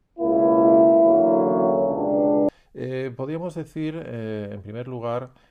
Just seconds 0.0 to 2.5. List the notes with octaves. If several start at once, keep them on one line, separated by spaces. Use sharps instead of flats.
C#2 B2 A#3 E4
E2 D3 F#3 A#3
C#4
C#2 B2 G3 D4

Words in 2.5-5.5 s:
Eh, podríamos decir, eh, en primer lugar,